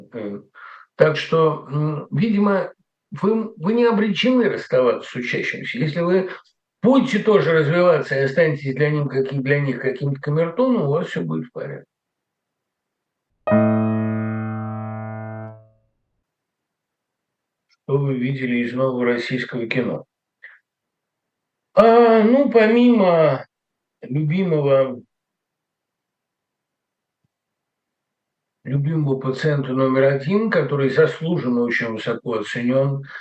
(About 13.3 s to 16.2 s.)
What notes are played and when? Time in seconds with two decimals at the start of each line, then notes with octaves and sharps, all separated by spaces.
13.47 A2 D#5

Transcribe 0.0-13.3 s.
Так что, видимо, вы, вы не обречены расставаться с учащимся. Если вы будете тоже развиваться и останетесь для них, каким, для них каким-то камертоном, у вас все будет в порядке.